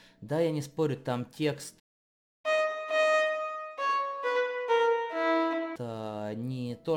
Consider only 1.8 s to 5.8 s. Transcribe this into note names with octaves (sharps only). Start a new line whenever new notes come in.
D#5
D#5
C#5
B4
A#4
E4